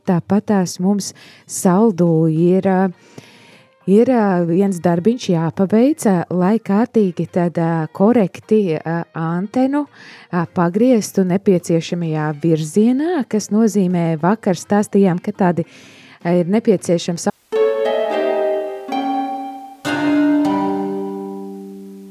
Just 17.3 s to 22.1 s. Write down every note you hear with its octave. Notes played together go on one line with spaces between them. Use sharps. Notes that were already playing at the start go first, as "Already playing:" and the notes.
A4 C#5
D#5 E5 G#5
D#4 G4 C5 D#5
C#4 G5
D4 D#4 F4 F5 G#5 A#5
G3